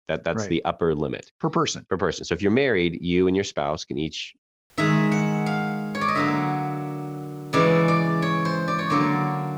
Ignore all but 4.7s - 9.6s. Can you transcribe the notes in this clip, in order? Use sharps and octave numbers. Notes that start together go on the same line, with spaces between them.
D#3 G#3 E5
F#5
F5
C#5
D5
D#5
D3 F#3 A#3 E5
C#3 E3 G#3 D5
D5
C#5
C5
D5
C#5
D3 F#3 A#3 D5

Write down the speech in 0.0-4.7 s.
That that's right. the upper limit per person. Per person. So if you're married, you and your spouse can each